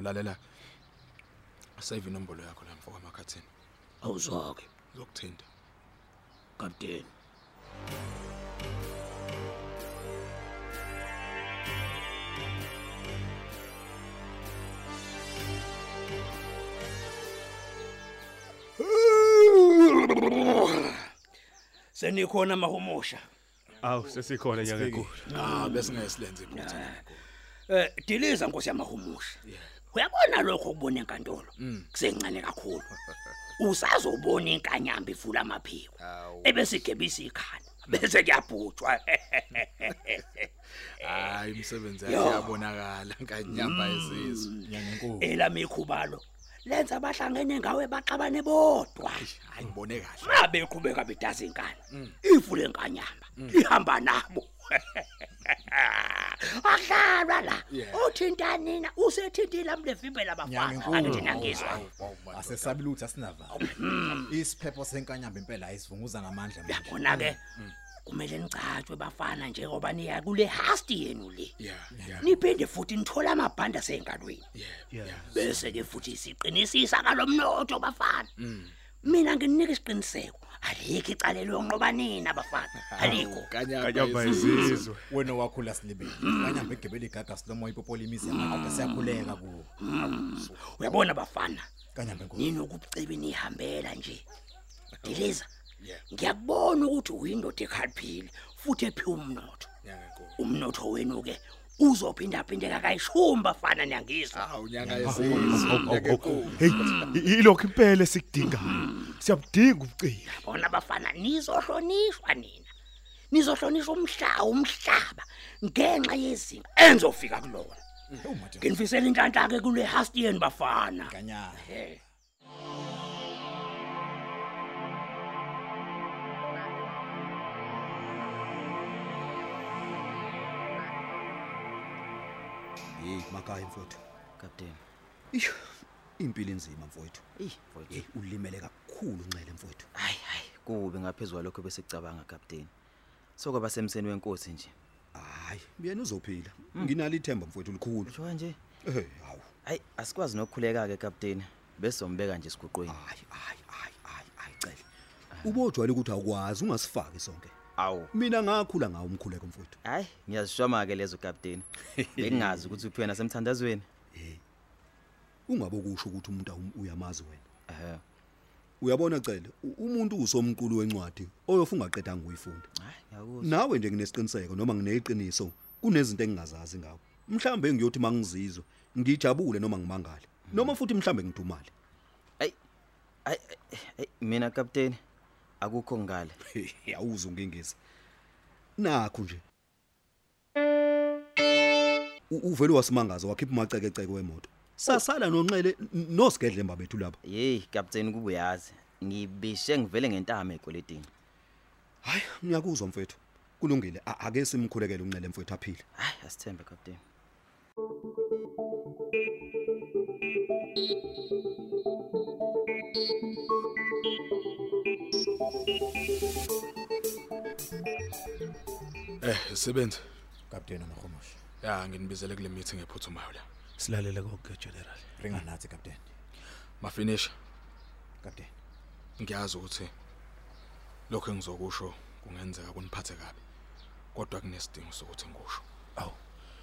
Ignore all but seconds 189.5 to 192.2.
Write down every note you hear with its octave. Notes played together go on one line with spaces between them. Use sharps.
D4
D4 A4